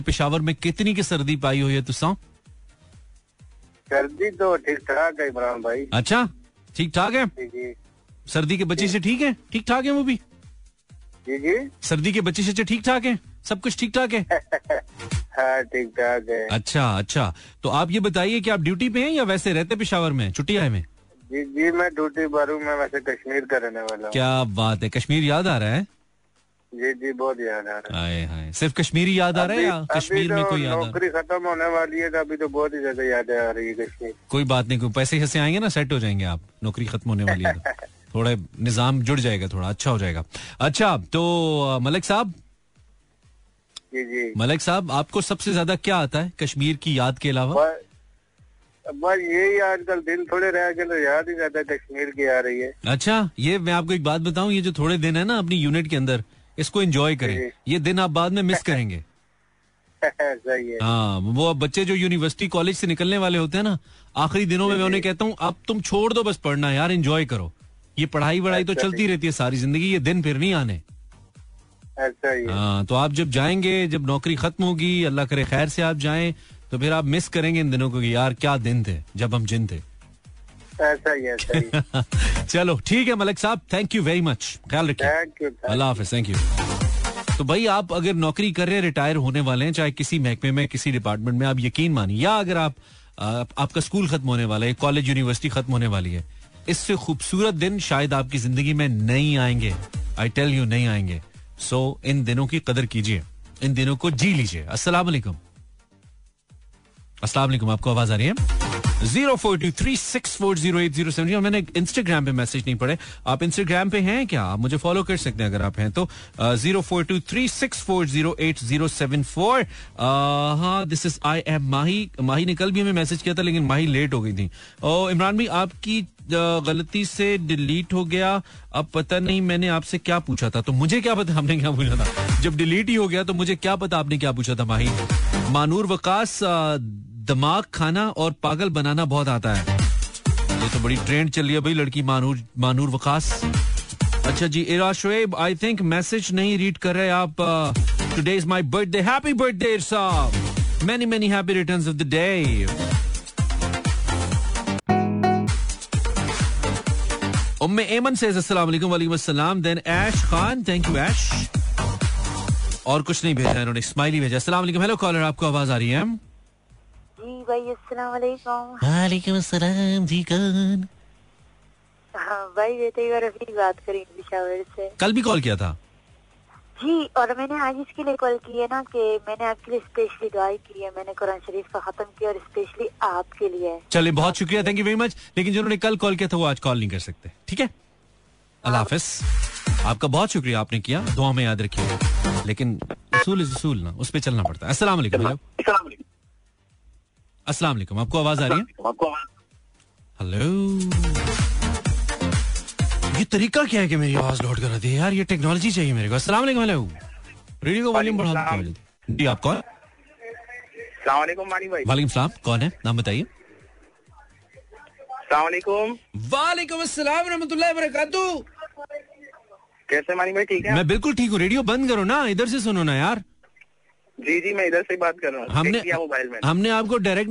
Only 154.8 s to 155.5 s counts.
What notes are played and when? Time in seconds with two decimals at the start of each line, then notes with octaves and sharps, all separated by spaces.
154.89 G#2 E3 G#3 B3 F#4
155.23 F#4